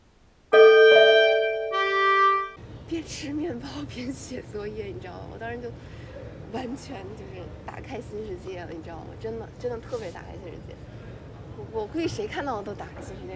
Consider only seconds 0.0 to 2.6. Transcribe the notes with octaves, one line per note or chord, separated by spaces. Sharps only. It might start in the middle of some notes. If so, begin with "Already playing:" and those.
A4 D#5 G5
D5 E5
G4